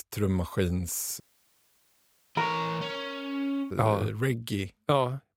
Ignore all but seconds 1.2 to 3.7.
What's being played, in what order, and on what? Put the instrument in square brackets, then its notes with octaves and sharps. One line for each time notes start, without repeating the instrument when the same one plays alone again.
[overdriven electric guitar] E3 C#5 [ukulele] A#4
[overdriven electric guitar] C#4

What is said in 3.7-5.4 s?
eh, Ja. reggae. Ja,